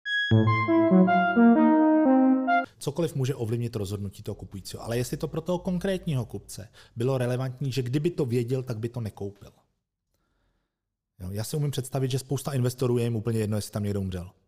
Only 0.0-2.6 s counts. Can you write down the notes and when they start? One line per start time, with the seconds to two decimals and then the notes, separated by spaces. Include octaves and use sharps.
0.05 G#6
0.31 A2
0.47 C6
0.68 E4
0.91 F#3
1.07 F5
1.36 A#3
1.55 D#4
2.05 C4
2.47 F5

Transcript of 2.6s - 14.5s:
Cokoliv může ovlivnit rozhodnutí toho kupujícího. Ale jestli to pro toho konkrétního kupce bylo relevantní, že kdyby to věděl, tak by to nekoupil. Jo, já si umím představit, že spousta investorů je jim úplně jedno, jestli tam někdo umřel.